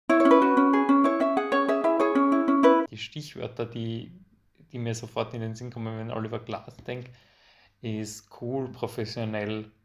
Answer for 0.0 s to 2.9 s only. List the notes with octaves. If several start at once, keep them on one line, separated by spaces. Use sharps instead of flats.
E4 C#5
C#5
C#4
B4
F#4
C#4
G#4
C#4
E4 C#5
C#4 E5
G#4 F#5
C#4 C#5
G#4 E5
E4 E5
G#4 C#5
C#4
E4
C#4
E4 B4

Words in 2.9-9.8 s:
die Stichwörter, die, die mir sofort in den Sinn kommen, wenn Oliver Glasner denke, ist cool, professionell